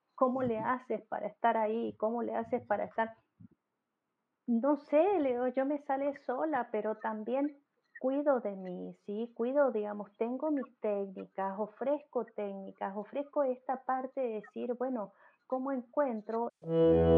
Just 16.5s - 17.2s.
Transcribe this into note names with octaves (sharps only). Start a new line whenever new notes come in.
E3
E2
E3